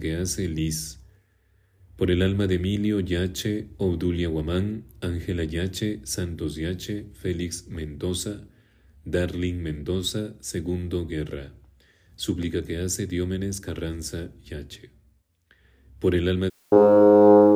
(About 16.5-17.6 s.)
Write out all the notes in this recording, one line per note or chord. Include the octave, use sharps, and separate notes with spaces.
G#2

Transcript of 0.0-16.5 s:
que hace Liz, por el alma de Emilio Yache, Obdulia Guamán, Ángela Yache, Santos Yache, Félix Mendoza, Darling Mendoza, Segundo Guerra, súplica que hace Diómenes Carranza Yache por el alma